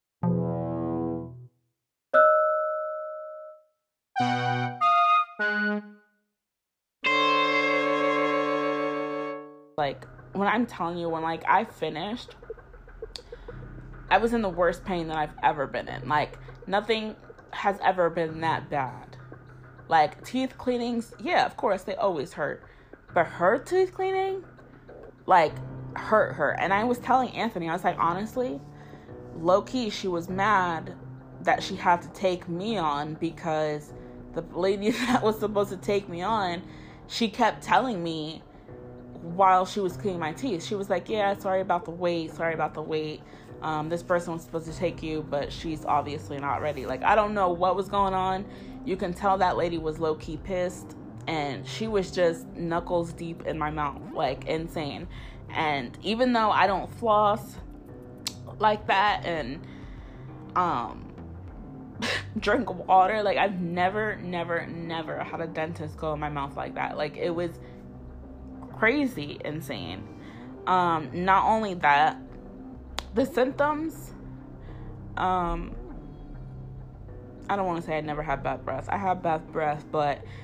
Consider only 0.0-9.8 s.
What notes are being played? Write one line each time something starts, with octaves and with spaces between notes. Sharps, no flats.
E2 B2 F3
C#5 D#5 E6 F#6
B2 F#5 G5
F5 D#6
G#3 F#6
D3 C5 C#5